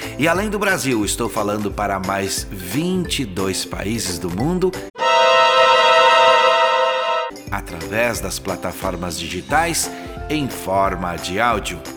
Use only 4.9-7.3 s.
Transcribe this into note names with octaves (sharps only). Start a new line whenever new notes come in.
B4 C5 D#5 E5 A#5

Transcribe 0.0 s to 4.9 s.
e além do Brasil, estou falando para mais 22 países do mundo